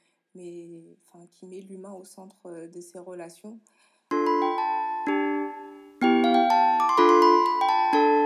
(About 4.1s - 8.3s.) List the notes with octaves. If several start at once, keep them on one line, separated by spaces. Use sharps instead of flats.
D4 F4 A4 C6
B5
G5
A5
D4 G4
B3 E4 G4 G5
F5
G5
A5
D6
C6
D4 F4 A4 B5
C6
B5
B5
G5
A5
D4 A4 A5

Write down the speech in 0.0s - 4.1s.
mais enfin, qui met l'humain au centre euh, de ses relations.